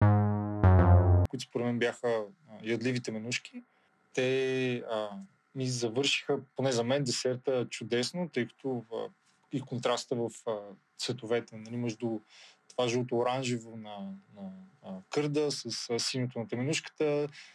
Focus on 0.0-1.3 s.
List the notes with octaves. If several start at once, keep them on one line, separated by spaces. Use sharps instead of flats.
G#2
F#2
F2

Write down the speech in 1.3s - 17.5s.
които според мен бяха а, ядливите менушки. Те а, ми завършиха, поне за мен, десерта чудесно, тъй като а, и контраста в а, цветовете, нали, между това жълто-оранжево на, на а, кърда с а, синьото на теменушката